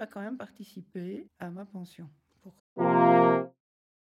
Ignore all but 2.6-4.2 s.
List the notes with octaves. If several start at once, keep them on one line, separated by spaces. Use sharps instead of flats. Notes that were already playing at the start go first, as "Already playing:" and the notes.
C3 F3 A#3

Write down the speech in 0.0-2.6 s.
va quand même participer à ma pension pour